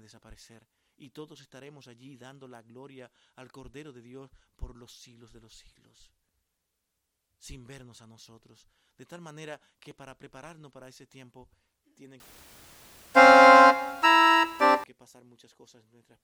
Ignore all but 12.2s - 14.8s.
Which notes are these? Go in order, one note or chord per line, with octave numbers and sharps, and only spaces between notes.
C4 C#4 C5 F5
E4 A#5 E6
C4 D4 G4 D5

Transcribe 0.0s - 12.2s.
desaparecer y todos estaremos allí dando la gloria al Cordero de Dios por los siglos de los siglos, sin vernos a nosotros. De tal manera que para prepararnos para ese tiempo tienen